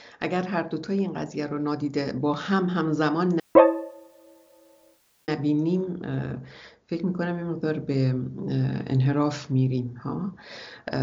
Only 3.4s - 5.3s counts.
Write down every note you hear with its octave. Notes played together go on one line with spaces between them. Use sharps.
E4 C5 C#5 D#5 A5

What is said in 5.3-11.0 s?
نبینیم فکر می‌کنم این مقدار به انحراف میریم ها؟